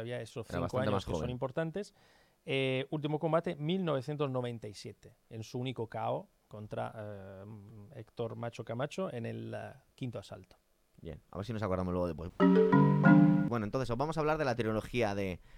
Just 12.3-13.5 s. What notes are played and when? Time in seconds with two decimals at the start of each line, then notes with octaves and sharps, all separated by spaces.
12.40 F#3 C#4 G4
12.56 A4
12.72 D3 G3 C#4
13.04 E3 G3 B3 D4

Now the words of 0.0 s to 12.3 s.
había esos Era cinco años que son importantes, eh, último combate 1997, en su único KO contra eh, Héctor Macho Camacho en el eh, quinto asalto. Bien, a ver si nos acordamos luego después.